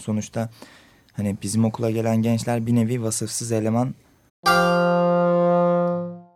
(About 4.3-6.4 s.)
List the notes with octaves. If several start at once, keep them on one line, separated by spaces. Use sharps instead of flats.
F3 G4 F5